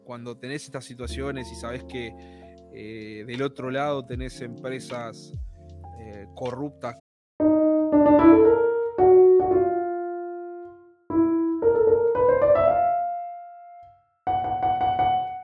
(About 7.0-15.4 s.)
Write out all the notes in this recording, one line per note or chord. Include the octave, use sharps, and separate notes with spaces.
D#4
D4
D4
E4
A4
A#4
F#4
F#4
F4
E4
A#4
A4
A#4
B4
C5
D5
E5
F5
F#5
F#5
F#5
F#5
F#5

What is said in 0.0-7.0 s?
cuando tenés estas situaciones y sabes que del otro lado tenés empresas eh, corruptas